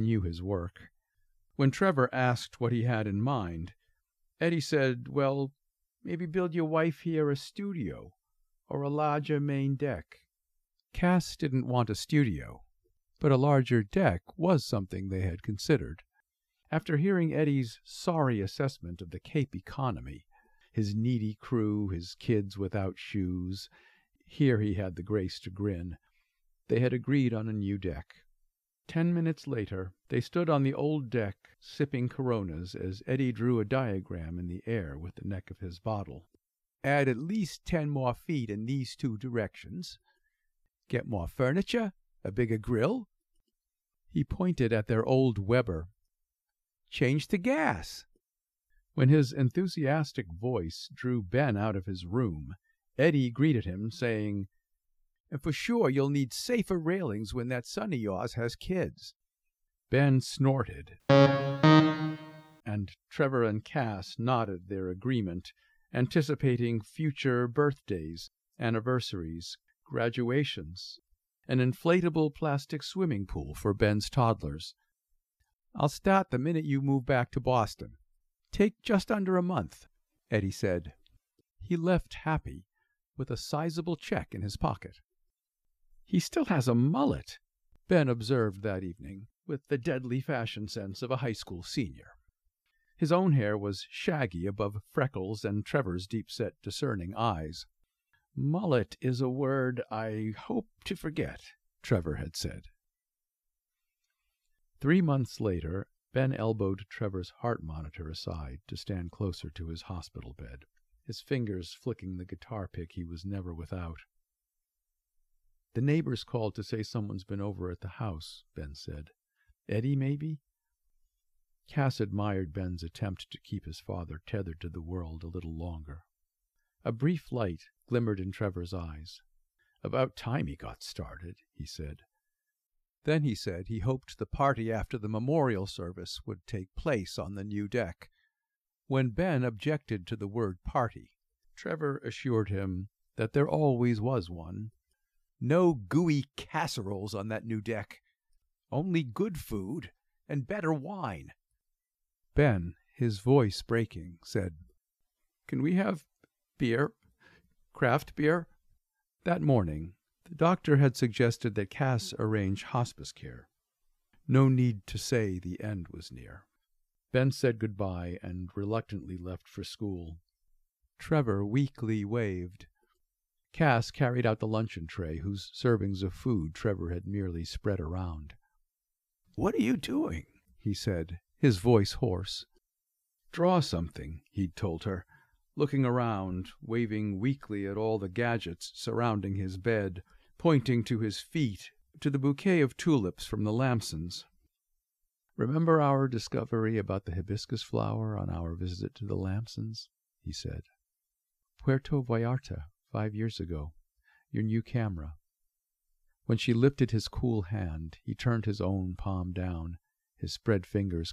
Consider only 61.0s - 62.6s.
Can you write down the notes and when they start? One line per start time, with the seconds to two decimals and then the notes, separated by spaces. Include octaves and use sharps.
61.09 C#3
61.63 D#3